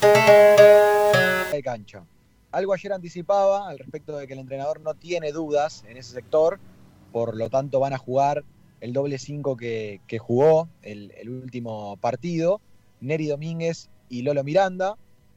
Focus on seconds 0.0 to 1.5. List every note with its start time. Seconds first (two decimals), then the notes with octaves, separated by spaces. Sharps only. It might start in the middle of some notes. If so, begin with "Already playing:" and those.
0.02 G#3
0.15 A3
0.27 G#3
0.58 G#3
1.14 F#3